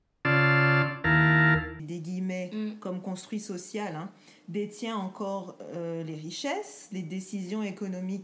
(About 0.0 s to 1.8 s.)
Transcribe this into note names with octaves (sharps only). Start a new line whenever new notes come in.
C#3 F4 D5 A5 C6 E6
D#2 E4 A#4 F5 A5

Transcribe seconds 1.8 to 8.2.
guillemets mm. comme construit social, hein, détient encore euh, les richesses. Les décisions économiques